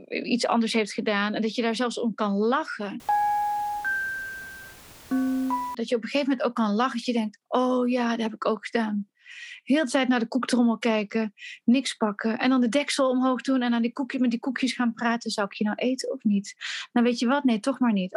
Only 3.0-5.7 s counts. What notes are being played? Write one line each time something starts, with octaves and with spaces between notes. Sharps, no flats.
G#5
G6
C4
B5